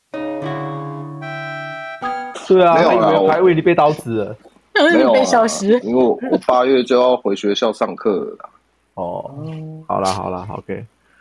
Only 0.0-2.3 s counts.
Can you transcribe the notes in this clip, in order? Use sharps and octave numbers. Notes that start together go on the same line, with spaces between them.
C#3 D#4 C#5
D3 E4 F#4
E5 G5
B3 G5 D#6 F6 G#6